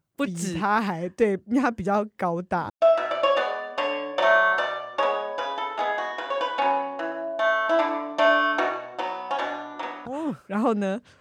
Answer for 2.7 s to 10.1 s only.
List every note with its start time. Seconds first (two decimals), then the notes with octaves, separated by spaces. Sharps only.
2.82 E5
2.97 B2 E5
3.11 D5
3.23 C#5
3.37 G#3 B3 D5
3.78 D3 C#5
4.18 F#3 A3 D5
4.58 B2 D5
4.98 G#3 B3 C#5
5.38 C#3 B4
5.58 A4
5.78 G#3 B3 G#4
5.98 F#4
6.18 C#3 B4
6.30 C#5
6.41 B4
6.58 F#3 B3 C#4
6.99 E3
7.39 A3
7.69 E4
7.79 D3 D4
8.18 A3 D4
8.58 B2 F#4
8.99 F#3 B3
9.31 C#4
9.39 B2 D4
9.79 F#3 B3